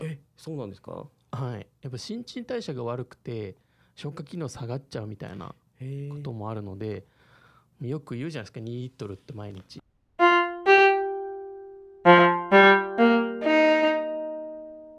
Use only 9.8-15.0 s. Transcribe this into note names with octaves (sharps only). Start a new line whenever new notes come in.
F4
G4
F3
G3
A#3
D#4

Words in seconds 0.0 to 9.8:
えそうなんですか？はい、やっぱ新陳代謝が悪くて消化機能下がっちゃうみたいなこともあるので よく言うじゃないですか2リットルって毎日。